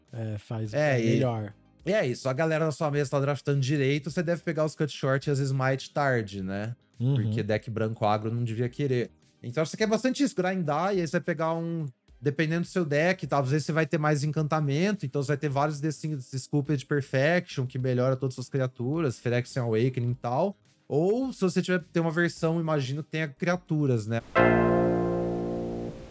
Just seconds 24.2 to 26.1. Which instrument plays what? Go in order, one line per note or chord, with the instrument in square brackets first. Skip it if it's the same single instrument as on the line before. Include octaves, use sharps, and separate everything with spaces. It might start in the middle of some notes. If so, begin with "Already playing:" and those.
[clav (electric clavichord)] A#1 F4 C5 E5